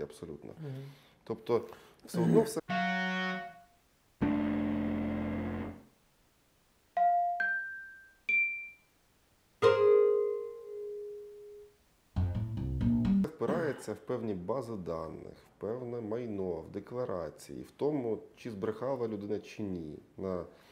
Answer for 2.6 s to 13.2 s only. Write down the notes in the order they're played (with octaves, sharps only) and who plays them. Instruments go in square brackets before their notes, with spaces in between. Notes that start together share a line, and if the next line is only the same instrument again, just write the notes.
[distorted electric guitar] F#3 [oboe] F#4 [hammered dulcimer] F5
[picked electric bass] F1 A3 D4
[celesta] F5
G6
D7
[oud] G#4 A#4 C5
[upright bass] F2
A2
C2
A#1
G3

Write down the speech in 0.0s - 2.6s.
абсолютно. Тобто все одно все